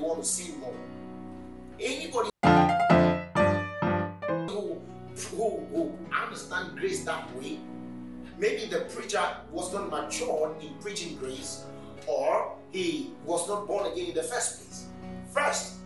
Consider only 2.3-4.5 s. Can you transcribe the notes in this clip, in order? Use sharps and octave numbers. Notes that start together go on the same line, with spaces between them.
F2 D3 F3 F5
G5
F5
F5
F2 D3 F3 E5
G2 F3 D5
G2 F3
D5
E3 C5